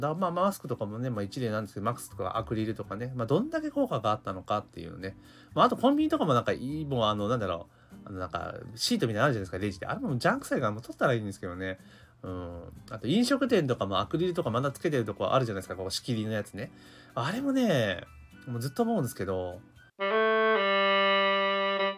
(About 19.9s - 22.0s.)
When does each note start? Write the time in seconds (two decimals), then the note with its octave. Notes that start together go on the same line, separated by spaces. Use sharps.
20.00 G3
20.11 A3
20.56 G3
21.79 G3